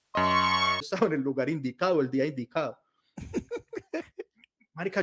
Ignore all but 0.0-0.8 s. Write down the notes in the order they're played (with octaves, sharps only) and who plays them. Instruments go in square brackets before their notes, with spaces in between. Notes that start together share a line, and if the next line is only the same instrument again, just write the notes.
[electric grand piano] F#2 D#5 [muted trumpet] C6 [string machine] C#6